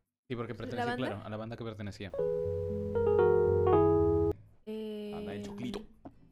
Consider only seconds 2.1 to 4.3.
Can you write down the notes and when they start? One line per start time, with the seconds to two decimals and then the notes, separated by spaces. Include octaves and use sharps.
2.14 C#5
2.19 E3 G#4 B4
2.45 F#2
2.70 G#3
2.95 F#2 A#4
3.07 G#4
3.19 E3 F#4 A#4
3.47 F#2
3.67 F#4
3.73 D#3 E4 G#4
3.97 D#2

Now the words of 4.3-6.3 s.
Banda del Eh, Choclito.